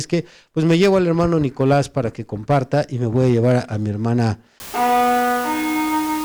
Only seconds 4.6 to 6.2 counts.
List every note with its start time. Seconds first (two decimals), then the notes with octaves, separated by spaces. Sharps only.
4.74 B3
5.44 D#4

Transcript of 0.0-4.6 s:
es que pues me llevo al hermano Nicolás para que comparta y me voy a llevar a mi hermana